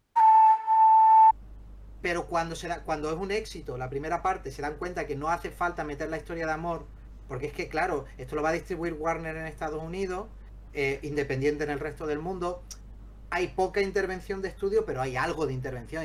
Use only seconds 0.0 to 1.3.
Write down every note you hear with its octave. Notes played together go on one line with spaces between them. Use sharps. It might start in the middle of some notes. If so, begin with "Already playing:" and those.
A#5
A5
A5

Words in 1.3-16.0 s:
Pero cuando, se da, cuando es un éxito, la primera parte, se dan cuenta que no hace falta meter la historia de amor, porque es que, claro, esto lo va a distribuir Warner en Estados Unidos, eh, independiente en el resto del mundo. Hay poca intervención de estudio, pero hay algo de intervención.